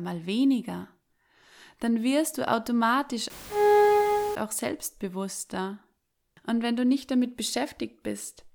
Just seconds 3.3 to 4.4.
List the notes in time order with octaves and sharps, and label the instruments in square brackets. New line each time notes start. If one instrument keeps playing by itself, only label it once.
[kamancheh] G#4